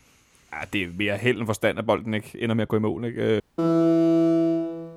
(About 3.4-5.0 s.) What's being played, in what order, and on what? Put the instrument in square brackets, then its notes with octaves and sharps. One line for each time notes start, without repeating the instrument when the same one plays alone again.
[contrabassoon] E3